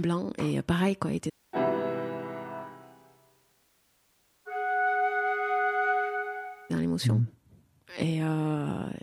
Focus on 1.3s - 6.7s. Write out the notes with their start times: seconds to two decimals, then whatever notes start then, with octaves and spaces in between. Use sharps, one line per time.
1.53 G#2 C3 E3 G3 E4 F#4
4.48 G#4 F#5